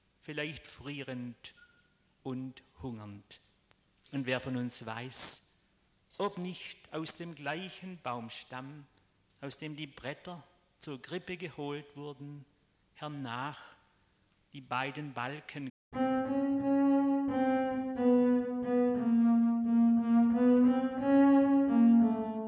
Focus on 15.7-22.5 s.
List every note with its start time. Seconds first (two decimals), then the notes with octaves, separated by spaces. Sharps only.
15.94 C4
16.28 C#4
16.62 C#4
17.29 C4
17.97 B3
18.64 B3
18.98 A#3
19.66 A#3
20.00 A#3
20.33 B3
20.68 C4
21.01 C#4
21.68 A#3
22.03 A3